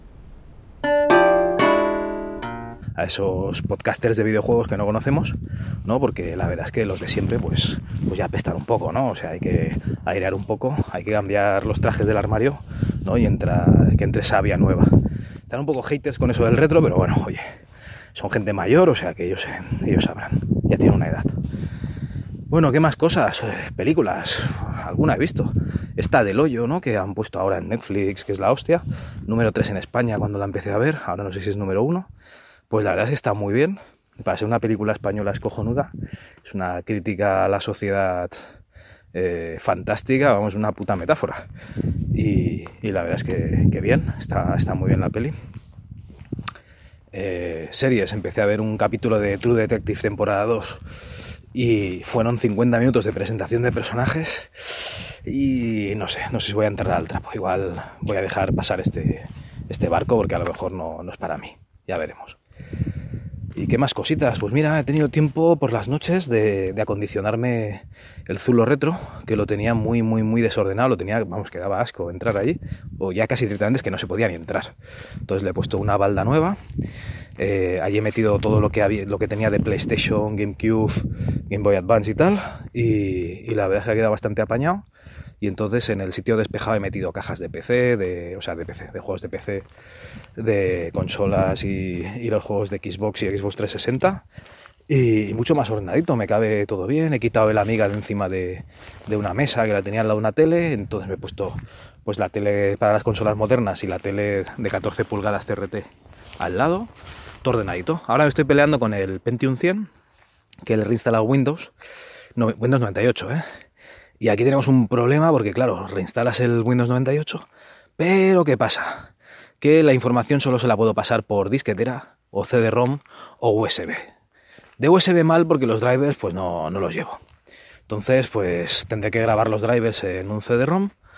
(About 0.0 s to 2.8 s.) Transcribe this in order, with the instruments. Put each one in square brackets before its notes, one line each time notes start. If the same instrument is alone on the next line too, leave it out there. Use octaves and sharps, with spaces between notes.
[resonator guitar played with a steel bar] D4
[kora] F3 G4 [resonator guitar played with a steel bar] E4 D5
[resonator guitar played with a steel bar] G#3 D4 E4 [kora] F#4
[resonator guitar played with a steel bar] A#2